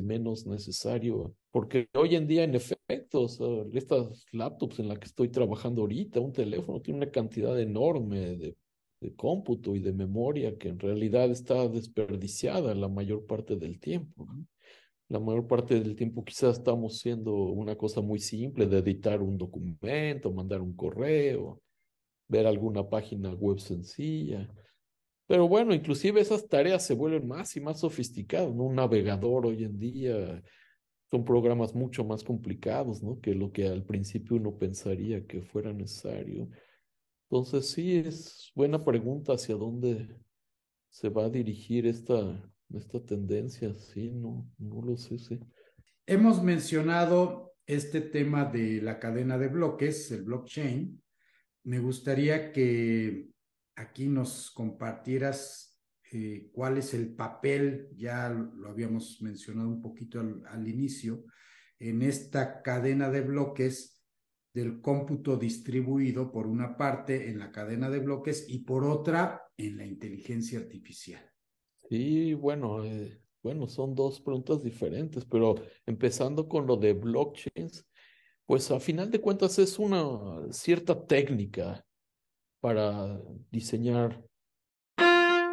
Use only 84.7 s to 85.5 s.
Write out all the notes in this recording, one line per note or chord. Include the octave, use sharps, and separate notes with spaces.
F4